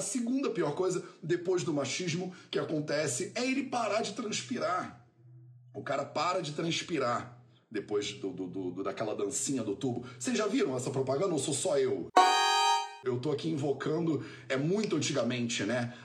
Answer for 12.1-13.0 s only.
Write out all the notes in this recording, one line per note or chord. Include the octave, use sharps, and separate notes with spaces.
F#4 G#4 G5 A#5